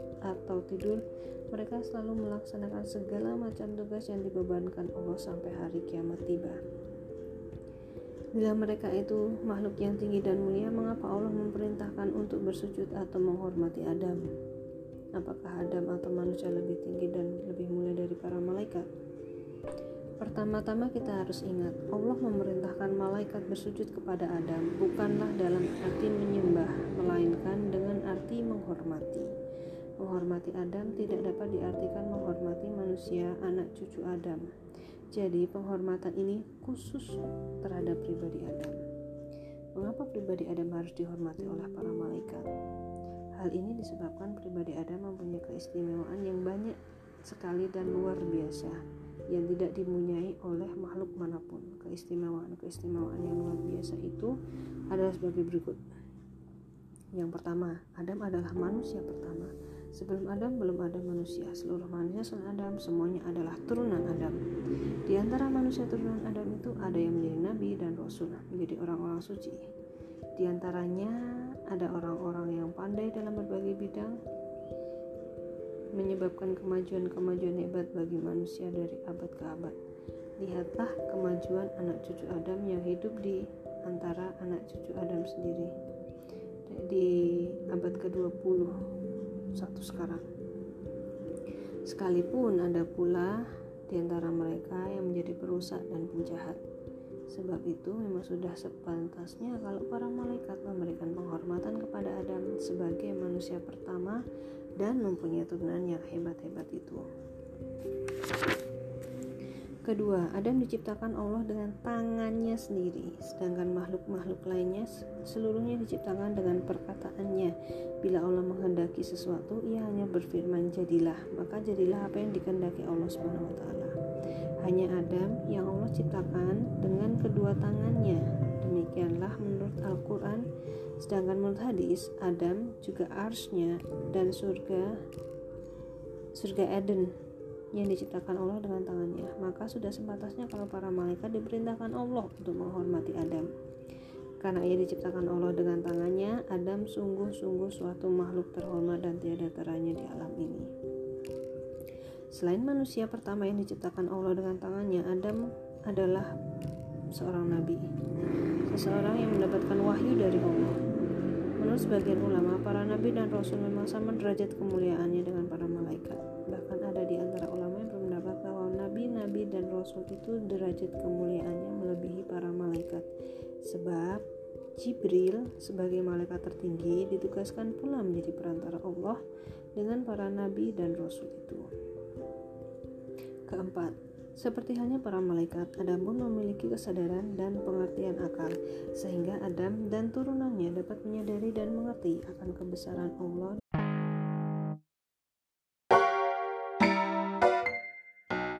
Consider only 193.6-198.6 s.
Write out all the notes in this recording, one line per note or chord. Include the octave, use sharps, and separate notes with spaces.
D#3 G#3
G4 A#4 C#5 F5 C#6 F#6
G3 E4 A#5 A6 C#7 D7
F#4 B4 D5 F5
C7
B1